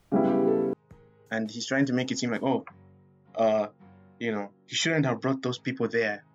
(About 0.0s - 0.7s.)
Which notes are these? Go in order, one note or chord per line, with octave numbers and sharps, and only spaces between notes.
C#3 G3 B3 E4 G4
G4
A4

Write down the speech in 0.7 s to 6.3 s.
and he's trying to make it seem like, oh, uh, you know, he shouldn't have brought those people there.